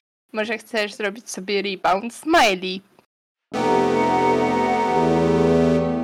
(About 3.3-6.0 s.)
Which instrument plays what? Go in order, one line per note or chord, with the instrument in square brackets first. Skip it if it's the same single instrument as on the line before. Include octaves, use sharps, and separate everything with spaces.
[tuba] F1 [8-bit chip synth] A3 B3 G4 [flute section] F#5 A#5
[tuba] E2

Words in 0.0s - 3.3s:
Może chcesz zrobić sobie rebound smiley.